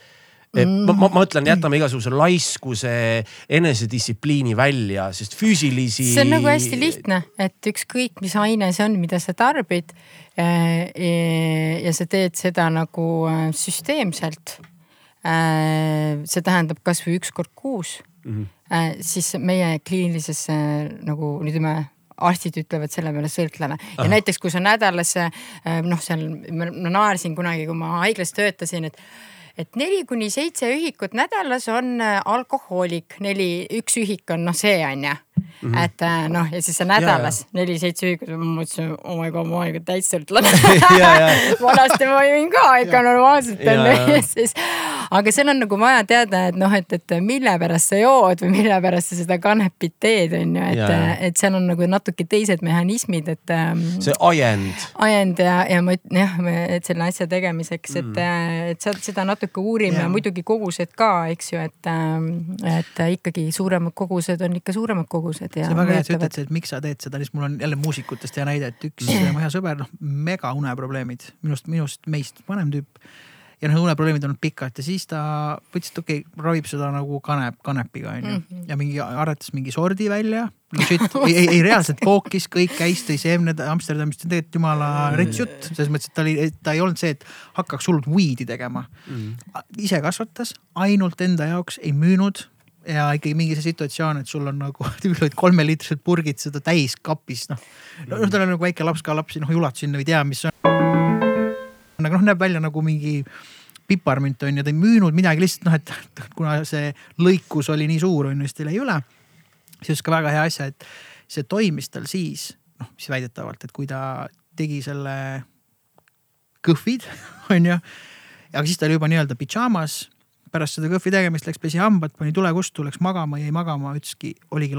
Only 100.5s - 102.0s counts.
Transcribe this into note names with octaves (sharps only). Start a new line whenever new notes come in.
E3 C#5
E3
E3
A3
A3 C5
A3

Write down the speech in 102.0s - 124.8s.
on, aga noh, näeb välja nagu mingi piparmünt on ju, ta ei müünud midagi lihtsalt noh, et kuna see lõikus oli nii suur on ju, siis ta jäi üle. siis ka väga hea asja, et see toimis tal siis noh, siis väidetavalt, et kui ta tegi selle kõhvid on ju. aga siis ta oli juba nii-öelda pidžaamas pärast seda kõhvi tegemist läks pesi hambad, pani tulekustu, läks magama, jäi magama, ütleski, oligi